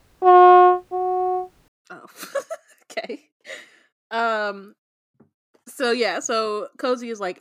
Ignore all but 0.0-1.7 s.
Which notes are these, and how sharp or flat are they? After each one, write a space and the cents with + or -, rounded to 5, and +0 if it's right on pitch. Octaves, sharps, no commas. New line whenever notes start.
F#4 -45
F#4 -15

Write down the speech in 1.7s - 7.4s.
Oh, okay. Um, so yeah, so Cozy is like,